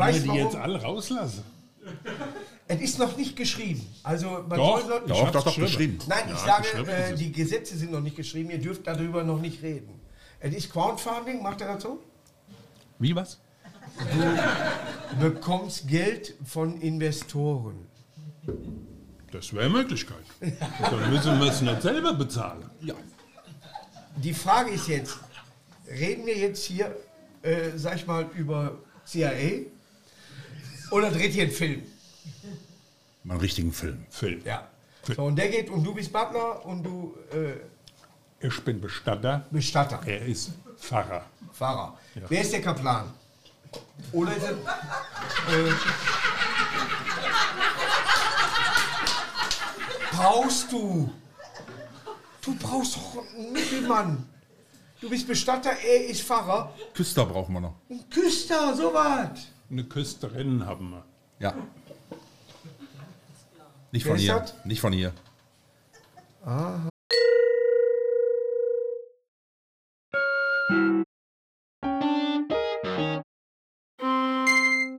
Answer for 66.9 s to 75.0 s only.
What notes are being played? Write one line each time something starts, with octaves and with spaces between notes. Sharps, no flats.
A#4 B4
C#5 F6
G3 E4 F#4
C#4 G5
D4
G#4 A#4 D#5
F#2
D#3 C#4
C4 C6
C7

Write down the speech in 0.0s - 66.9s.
wir weißt die warum? jetzt alle rauslassen? Es ist noch nicht geschrieben. Also man Doch, soll Doch, hab's doch, doch, geschrieben. Nein, ich Ja, sage, äh, die Gesetze sind noch nicht geschrieben. Ihr dürft darüber noch nicht reden. Es ist Crowdfunding, macht er das so? Wie was? bekommst Geld von Investoren. Das wäre eine Möglichkeit. Dann müssen wir es nicht selber bezahlen. Ja. Die Frage ist jetzt, reden wir jetzt hier, äh, sag ich mal, über CIA oder dreht ihr einen Film? Mal einen richtigen Film. Film. Ja. So, und der geht und du bist Butler und du äh, Ich bin Bestatter. Bestatter, Er ist Pfarrer. Fahrer. Wer ist der Kaplan? Oder ist es, äh, brauchst du? Du brauchst doch einen Mittelmann. Du bist Bestatter, er ist Pfarrer. Küster brauchen wir noch. Ein Küster, sowas. Eine Küsterin haben wir. Ja. Nicht Wer von ist hier. das? Nicht von hier.